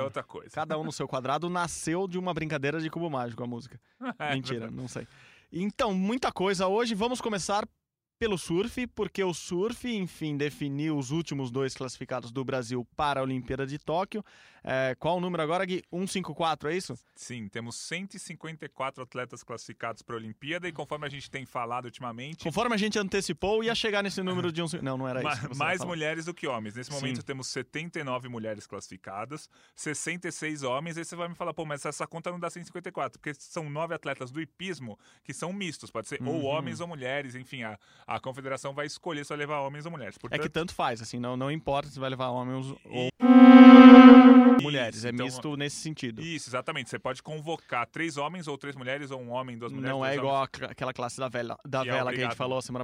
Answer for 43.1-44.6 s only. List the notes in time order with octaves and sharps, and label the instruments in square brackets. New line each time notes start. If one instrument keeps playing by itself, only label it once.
[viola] B3 C4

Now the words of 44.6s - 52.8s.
mulheres, é então, misto nesse sentido. Isso, exatamente. Você pode convocar três homens ou três mulheres, ou um homem duas mulheres. Não é igual aquela classe da, vela, da vela é que a gente falou semana